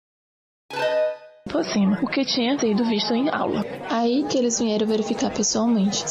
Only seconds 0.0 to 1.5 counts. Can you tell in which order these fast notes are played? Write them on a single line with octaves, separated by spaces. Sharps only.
G#5 B4 A5 C5 D#5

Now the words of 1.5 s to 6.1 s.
por cima, o que tinha sido visto em aula. Aí que eles vieram verificar pessoalmente